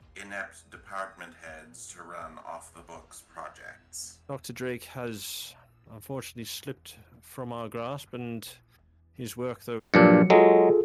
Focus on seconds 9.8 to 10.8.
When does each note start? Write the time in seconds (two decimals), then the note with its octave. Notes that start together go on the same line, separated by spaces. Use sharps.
9.94 G2 A#2 F3 F#3 D4 C#7
10.30 F#3 G#3 F4 G#4 A4